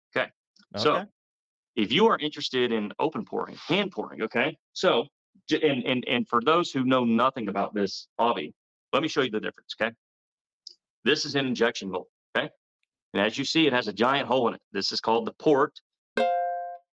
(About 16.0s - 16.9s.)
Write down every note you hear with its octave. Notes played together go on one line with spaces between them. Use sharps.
C5 F5